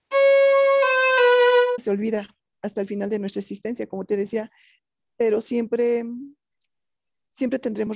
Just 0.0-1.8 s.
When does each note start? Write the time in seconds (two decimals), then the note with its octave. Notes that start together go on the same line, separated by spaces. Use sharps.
0.12 C#5
0.82 C5
1.17 B4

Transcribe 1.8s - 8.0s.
se olvida hasta el final de nuestra existencia, como te decía, pero siempre, siempre tendremos